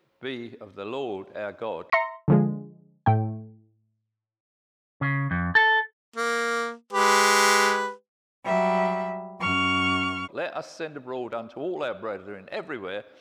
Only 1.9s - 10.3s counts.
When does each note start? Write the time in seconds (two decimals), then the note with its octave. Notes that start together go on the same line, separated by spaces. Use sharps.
1.92 E5 A#5 C6 A#6 C#7
2.28 D3 F3 G#3
3.06 A2 A3 G5
5.01 C#3
5.31 F2
5.55 A4
6.16 A#3
6.93 G#3 G4 B4
8.44 F#3 G3 E5
9.39 F#2 C#6 F6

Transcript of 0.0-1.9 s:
be of the Lord our God,